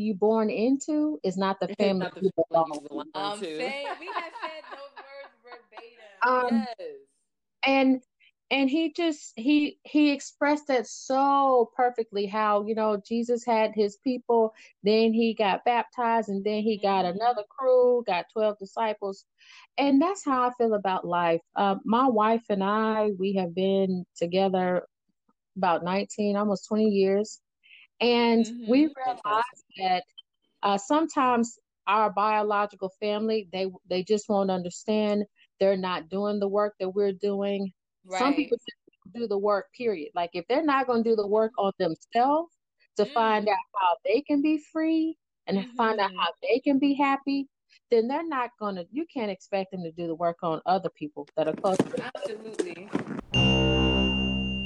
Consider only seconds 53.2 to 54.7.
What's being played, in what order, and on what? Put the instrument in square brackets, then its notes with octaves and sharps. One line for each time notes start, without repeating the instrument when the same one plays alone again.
[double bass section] C2 [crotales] F7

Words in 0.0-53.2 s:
you born into is not the family not the you belong um, say, we have said those words verbatim. Um, yes. And and he just he he expressed that so perfectly how you know jesus had his people then he got baptized and then he got mm-hmm. another crew got 12 disciples and that's how i feel about life uh, my wife and i we have been together about 19 almost 20 years and mm-hmm. we realized that uh, sometimes our biological family they they just won't understand. They're not doing the work that we're doing. Right. Some people do the work. Period. Like if they're not going to do the work on themselves to mm. find out how they can be free and mm-hmm. find out mm-hmm. how they can be happy, then they're not gonna you can't expect them to do the work on other people that are close absolutely